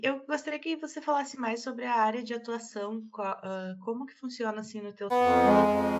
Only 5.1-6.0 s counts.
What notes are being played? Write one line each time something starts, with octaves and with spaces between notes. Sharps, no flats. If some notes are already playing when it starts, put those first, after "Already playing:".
Already playing: B3
F2
G#3
F2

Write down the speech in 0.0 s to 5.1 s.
eu gostaria que você falasse mais sobre a área de atuação, ah, como que funciona assim no teu